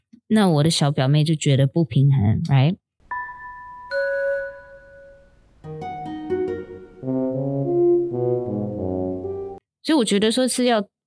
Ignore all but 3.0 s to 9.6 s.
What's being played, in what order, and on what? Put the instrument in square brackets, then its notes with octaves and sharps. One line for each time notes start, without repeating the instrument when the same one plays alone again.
[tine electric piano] B5 A6
[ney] C#5 [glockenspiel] F#6
[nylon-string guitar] D#3
F#5
D#4
F#4
A#4
[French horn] C3
C#3
F4
B2
G#2
F#2
G4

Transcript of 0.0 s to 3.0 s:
那我的小表妹就觉得不平衡，right？